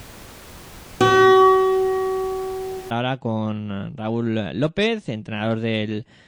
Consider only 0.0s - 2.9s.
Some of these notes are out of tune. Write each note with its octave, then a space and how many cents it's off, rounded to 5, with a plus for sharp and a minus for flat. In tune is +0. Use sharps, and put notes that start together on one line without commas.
F#4 +40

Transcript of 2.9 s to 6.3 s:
ahora con Raúl López, entrenador del